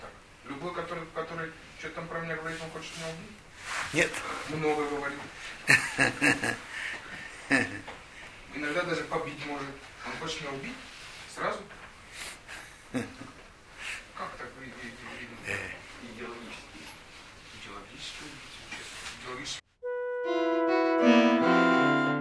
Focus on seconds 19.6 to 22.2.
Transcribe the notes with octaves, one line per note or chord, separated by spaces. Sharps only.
B4
E4 F4
F#4
A#3 B3 D5
F3 C4 F#4 G4 F5
D3